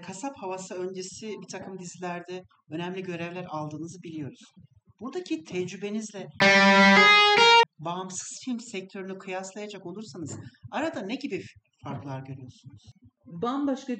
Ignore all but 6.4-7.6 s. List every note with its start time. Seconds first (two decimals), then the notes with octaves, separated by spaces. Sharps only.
6.42 G3
6.96 G#4
7.38 A#4